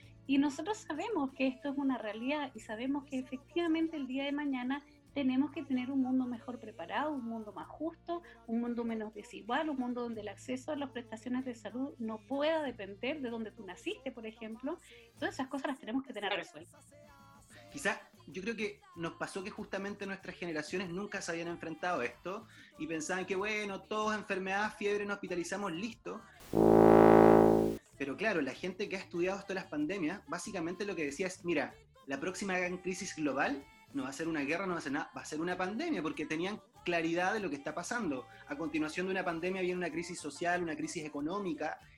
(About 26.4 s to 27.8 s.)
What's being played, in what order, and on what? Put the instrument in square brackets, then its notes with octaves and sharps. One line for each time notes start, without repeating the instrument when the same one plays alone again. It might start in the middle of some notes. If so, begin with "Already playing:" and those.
[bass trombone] A1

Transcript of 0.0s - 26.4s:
y nosotros sabemos que esto es una realidad y sabemos que efectivamente el día de mañana tenemos que tener un mundo mejor preparado, un mundo más justo, un mundo menos desigual, un mundo donde el acceso a las prestaciones de salud no pueda depender de donde tú naciste, por ejemplo. Todas esas cosas las tenemos que tener resueltas. Quizás yo creo que nos pasó que justamente nuestras generaciones nunca se habían enfrentado a esto y pensaban que, bueno, todos enfermedad, fiebre, nos hospitalizamos, listo.